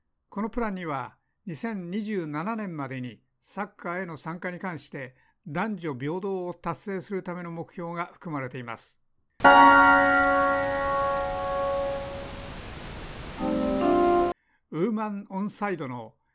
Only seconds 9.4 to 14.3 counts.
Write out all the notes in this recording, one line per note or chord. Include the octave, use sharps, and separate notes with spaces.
C#4 F#5 A#5
F3 G3 A3 C4 D#4
D4 F4 E5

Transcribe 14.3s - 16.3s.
ウーマン・オンサイドの